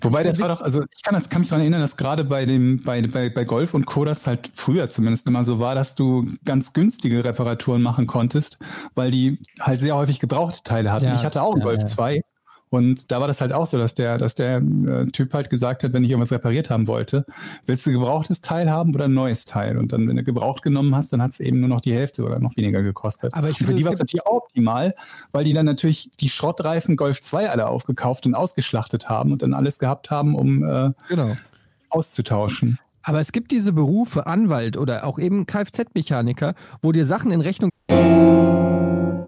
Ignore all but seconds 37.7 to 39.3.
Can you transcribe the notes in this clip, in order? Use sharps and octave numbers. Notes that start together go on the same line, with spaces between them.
F#2 E3 F3 C4 C#4 E4